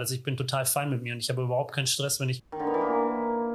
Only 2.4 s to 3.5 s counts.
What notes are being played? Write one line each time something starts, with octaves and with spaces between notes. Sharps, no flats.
D#3
D3
B3
E3
A#3